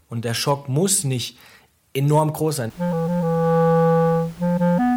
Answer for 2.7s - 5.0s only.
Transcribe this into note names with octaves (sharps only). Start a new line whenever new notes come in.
F3
E3
F3
E3
F3
F3
B3